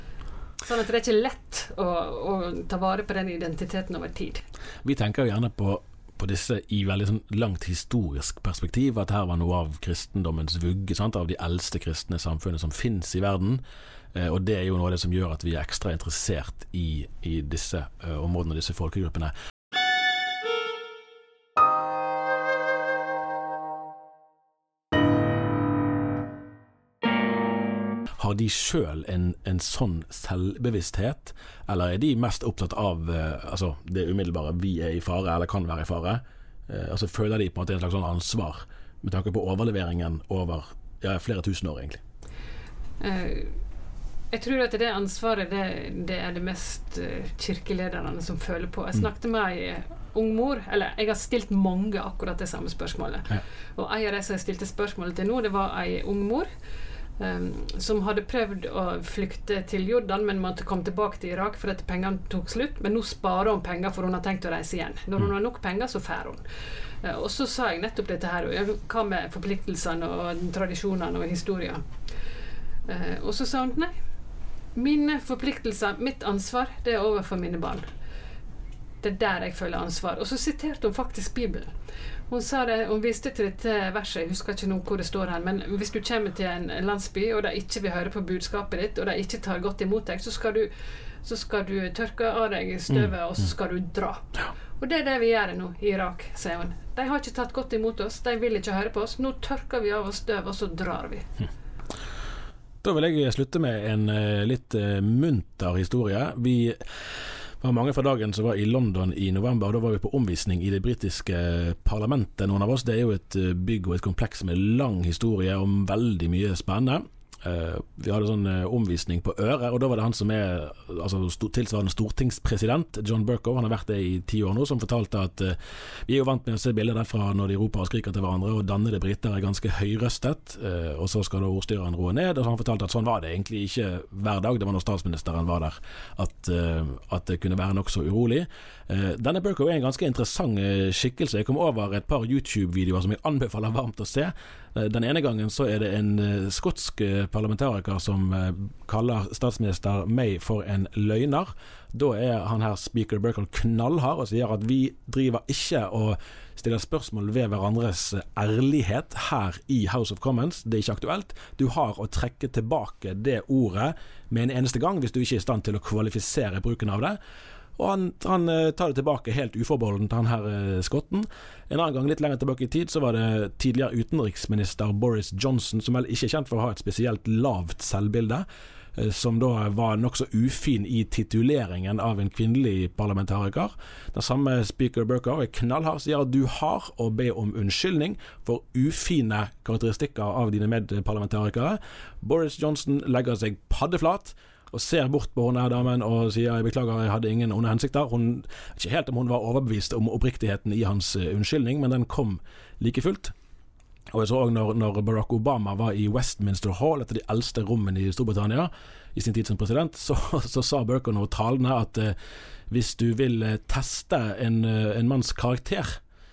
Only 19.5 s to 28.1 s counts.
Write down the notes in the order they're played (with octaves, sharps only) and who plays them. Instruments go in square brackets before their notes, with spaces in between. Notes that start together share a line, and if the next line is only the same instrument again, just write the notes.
[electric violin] F#5 A6
A4 A#4
[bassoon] D#3 [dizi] C5 [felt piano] D#6
[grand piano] G1 A2 D3 D#5 A#6 F#7
[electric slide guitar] G#2 A#3 A#4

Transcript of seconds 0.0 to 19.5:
Sånn at det er ikke lett å, å ta vare på den identiteten over tid. Vi tenker jo gjerne på på disse i veldig sånn langt historisk perspektiv, at her var noe av kristendommens vugge, sant? av de eldste kristne samfunnene som finnes i verden. Eh, og det er jo noe av det som gjør at vi er ekstra interessert i, i disse uh, områdene og disse folkegruppene.